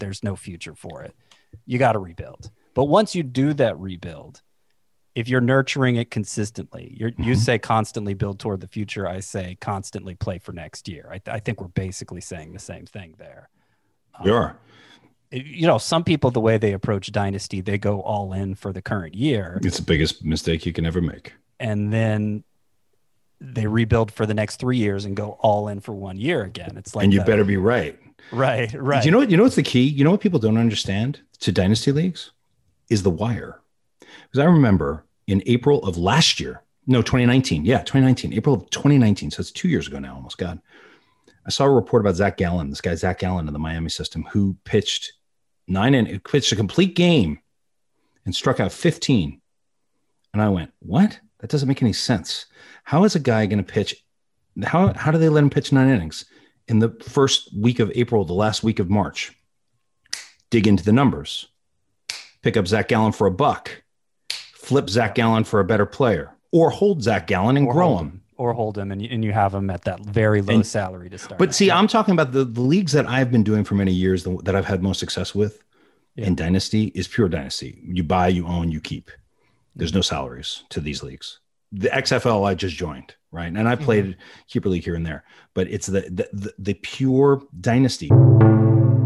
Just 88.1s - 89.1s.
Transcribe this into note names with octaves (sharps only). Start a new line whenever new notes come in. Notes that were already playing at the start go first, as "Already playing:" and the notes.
Already playing: A2 C3
A2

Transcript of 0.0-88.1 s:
There's no future for it. You got to rebuild. But once you do that rebuild, if you're nurturing it consistently, you're, you Mhm. say constantly build toward the future. I say constantly play for next year. I, I think we're basically saying the same thing there We are. You know, some people the way they approach dynasty, they go all in for the current year, It's the biggest mistake you can ever make. and then they rebuild for the next three years and go all in for one year again. It's like and you that- better be right. right, right. You know what? You know what's the key? You know what people don't understand to dynasty leagues is the wire. Because I remember in April of last year, no, 2019. Yeah, 2019, April of 2019. So it's two years ago now, almost. God. I saw a report about Zach Gallen, this guy Zach Gallen in the Miami system, who pitched nine and pitched a complete game and struck out 15. And I went, what? That doesn't make any sense. How is a guy going to pitch? How how do they let him pitch nine innings in the first week of April, the last week of March? Dig into the numbers. Pick up Zach Gallen for a buck. Flip Zach Gallen for a better player, or hold Zach Gallen and Or grow him. Or hold him, and you, and you have him at that very low And- salary to start. But at. see, I'm talking about the, the leagues that I've been doing for many years the, that I've had most success with Yeah. in Dynasty is pure Dynasty. You buy, you own, you keep. There's no mm-hmm. salaries to these leagues. The XFL I just joined, right? And I mm-hmm. played keeper league here and there, but it's the the, the the pure Dynasty.